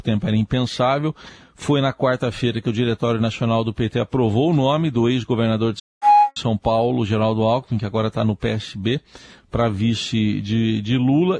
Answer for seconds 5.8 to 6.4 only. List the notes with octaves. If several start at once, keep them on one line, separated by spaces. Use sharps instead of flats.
G#5